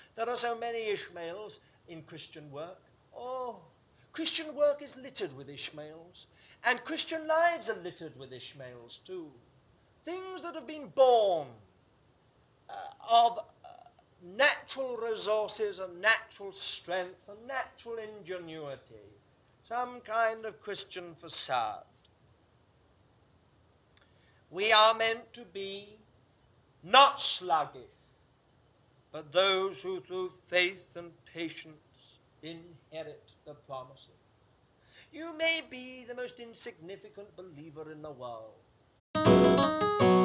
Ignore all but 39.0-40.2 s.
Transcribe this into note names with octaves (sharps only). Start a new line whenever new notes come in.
D#4
C#2 B2 F#3 E4
E4
C#4
D#4
G#4
B2 F#3 C#5